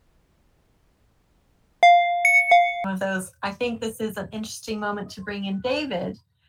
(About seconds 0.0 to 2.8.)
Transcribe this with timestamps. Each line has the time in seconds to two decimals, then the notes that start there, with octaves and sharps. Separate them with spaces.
1.83 F5
2.25 C#7
2.51 F5